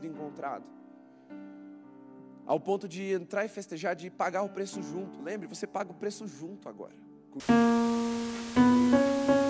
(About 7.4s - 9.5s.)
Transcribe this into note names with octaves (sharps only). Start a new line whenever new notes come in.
A#3
B3
C#4
C#4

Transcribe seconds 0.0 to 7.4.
encontrado, ao ponto de entrar e festejar, de pagar o preço junto. Lembre, você paga o preço junto agora com